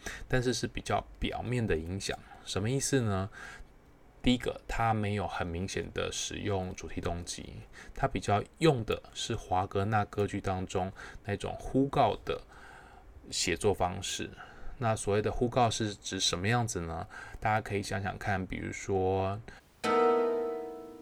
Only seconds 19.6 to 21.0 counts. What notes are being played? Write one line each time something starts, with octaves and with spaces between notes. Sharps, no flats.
A3 B3 D#4 E4 A#4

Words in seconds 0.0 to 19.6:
但是是比较表面的影响。什么意思呢？第一个，他没有很明显的使用主题动机，他比较用的是华格纳歌剧当中那种呼告的写作方式。那所谓的呼告是指什么样子呢？大家可以想想看，比如说，